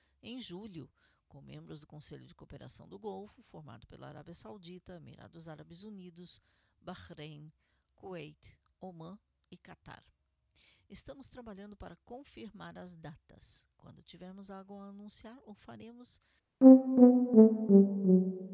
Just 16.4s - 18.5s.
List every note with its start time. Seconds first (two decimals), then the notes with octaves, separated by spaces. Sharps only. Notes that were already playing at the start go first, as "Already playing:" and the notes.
16.62 C4
16.98 B3
17.34 A3
17.70 G3
18.06 F#3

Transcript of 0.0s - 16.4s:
em julho com membros do Conselho de Cooperação do Golfo, formado pela Arábia Saudita, Emirados Árabes Unidos, Bahrein, Kuwait, Oman e Catar. Estamos trabalhando para confirmar as datas. Quando tivermos algo a anunciar, o faremos,